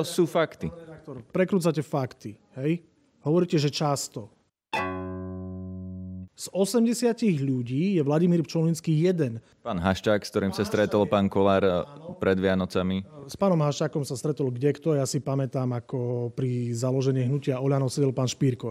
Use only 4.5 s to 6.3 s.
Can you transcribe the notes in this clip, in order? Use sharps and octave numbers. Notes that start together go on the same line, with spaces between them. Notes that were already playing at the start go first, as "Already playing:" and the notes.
F#2 E5 G#5 A5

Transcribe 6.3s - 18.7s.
Z 80 ľudí je Vladimír Pčolinský jeden. Pán Haščák, s ktorým sa stretol pán Kolár eh, pred Vianocami. S pánom Haščákom sa stretol kde kto. Ja si pamätám, ako pri založení hnutia Oľano sedel pán Špírko.